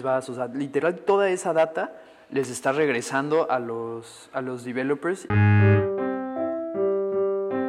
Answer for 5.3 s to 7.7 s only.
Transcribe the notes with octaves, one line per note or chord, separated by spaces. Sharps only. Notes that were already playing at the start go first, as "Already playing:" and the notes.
Already playing: G#2 G#4
G3
C4
E4
G3
G3
C4